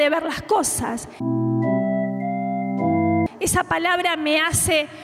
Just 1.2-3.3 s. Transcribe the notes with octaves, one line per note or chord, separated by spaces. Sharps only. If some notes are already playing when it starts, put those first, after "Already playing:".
Already playing: B2 A3 C4 E4
C3 G3 C4 E5
F5
G2 E3 A3 E4 F5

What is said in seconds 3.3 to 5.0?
Esa palabra me hace